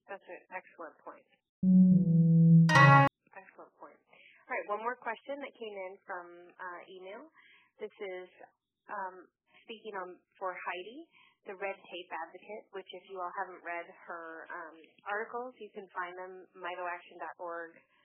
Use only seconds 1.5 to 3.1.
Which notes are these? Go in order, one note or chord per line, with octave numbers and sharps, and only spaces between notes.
F#3
E3
D#4
C#3 C#4